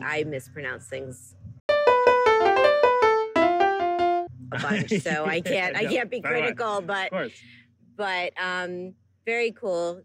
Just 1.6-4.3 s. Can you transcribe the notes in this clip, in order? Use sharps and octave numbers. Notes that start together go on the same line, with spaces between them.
D5
B4
B4
A4
F4
G4
C5
D5
B4
A4
E4
F4
G4
F4
F4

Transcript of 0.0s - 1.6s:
I mispronounce things